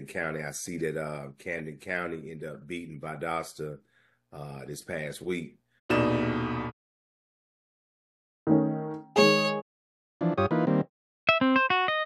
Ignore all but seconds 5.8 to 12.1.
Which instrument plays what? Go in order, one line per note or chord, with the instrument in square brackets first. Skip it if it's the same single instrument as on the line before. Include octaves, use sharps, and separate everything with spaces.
[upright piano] D#1 A#1 B2 D#4 D5 E7
[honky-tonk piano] D#3 A3 C#4
[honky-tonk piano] D#3 G#3 G#4 [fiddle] C#5
[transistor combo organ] E3 F3 D4
G2 F4 G4 C#5 D#6
E3 A#3 D#4 F4 B4
D#3 G3 A#3 C4
[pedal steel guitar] E5
C4
C5
F#4
D#5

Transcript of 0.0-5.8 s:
County. I see that uh, Camden County ended up beating Valdosta uh, this past week.